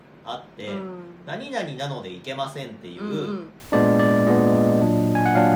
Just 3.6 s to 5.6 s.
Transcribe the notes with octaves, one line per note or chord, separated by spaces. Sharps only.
A#2 G#3 B3 D4 D5
D5
A#2 G#3 B3 D4 D#5
A#2 F#3 D4
G#5
F#5
A#2 F#3 D4 F5